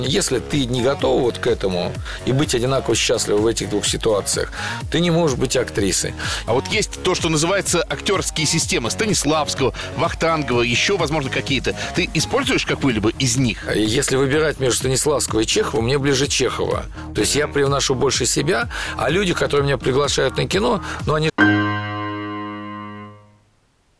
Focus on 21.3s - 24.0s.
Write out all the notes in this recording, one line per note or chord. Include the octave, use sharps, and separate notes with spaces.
G#2 G6